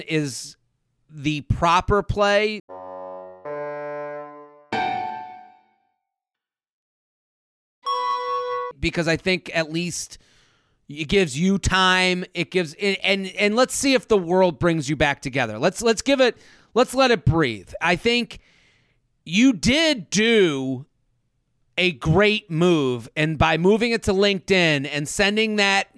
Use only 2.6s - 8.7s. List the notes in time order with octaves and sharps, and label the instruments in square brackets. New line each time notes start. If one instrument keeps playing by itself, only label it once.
[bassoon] F#2
D3
[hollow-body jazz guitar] F#5 G5 A5
[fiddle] B4 [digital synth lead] C#6